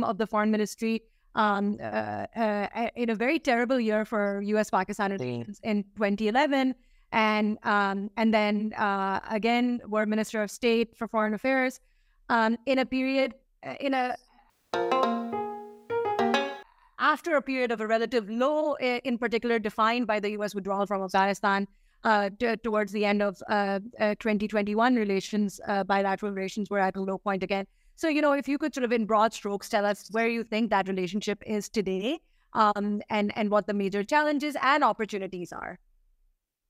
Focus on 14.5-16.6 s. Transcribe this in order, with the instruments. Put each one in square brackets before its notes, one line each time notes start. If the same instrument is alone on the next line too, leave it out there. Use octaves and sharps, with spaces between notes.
[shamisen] F3 [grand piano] A#4
[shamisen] C4
A#3
[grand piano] G#4
A#4
G#4
[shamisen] A#3 [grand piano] G4
[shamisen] C#4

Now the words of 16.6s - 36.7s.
after a period of a relative low, in particular defined by the U.S. withdrawal from Afghanistan. Uh, t- towards the end of uh, uh, 2021, relations, bilateral relations were at a low point again. So, you know, if you could sort of in broad strokes tell us where you think that relationship is today um, and and what the major challenges and opportunities are.